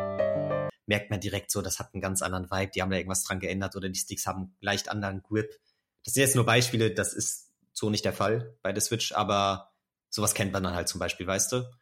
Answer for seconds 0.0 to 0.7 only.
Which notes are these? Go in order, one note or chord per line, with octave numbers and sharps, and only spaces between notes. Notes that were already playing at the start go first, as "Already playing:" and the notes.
Already playing: G2 D5 E5
C#5 D#5
D3
C5 D5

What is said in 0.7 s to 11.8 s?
merkt man direkt so, das hat einen ganz anderen Vibe, die haben da irgendwas dran geändert oder die Sticks haben leicht anderen Grip. Das sind jetzt nur Beispiele, das ist so nicht der Fall bei der Switch, aber sowas kennt man dann halt zum Beispiel, weißt du?